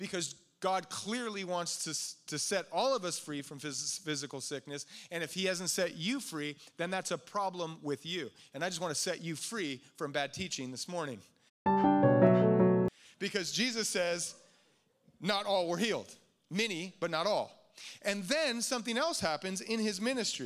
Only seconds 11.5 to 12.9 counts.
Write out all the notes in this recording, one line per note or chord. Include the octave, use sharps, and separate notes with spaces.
G3 A5
D4 G5
B2 C#5
F#3 E5
A3
F#3